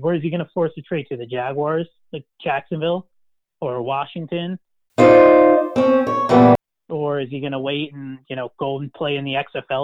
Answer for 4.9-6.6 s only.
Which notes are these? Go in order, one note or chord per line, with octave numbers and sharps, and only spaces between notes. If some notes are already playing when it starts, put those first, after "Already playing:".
D#4 F4 C5 D5
C4 C#4
C#5
A#2 E3 G3 B3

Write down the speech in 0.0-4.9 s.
Where is he going to force a trade to the Jaguars, like Jacksonville or Washington?